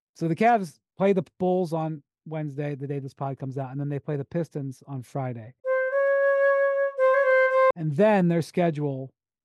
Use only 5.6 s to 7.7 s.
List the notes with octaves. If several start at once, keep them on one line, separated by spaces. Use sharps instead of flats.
C5
C#5
C5
C#5
C5
C5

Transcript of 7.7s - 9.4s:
And then their schedule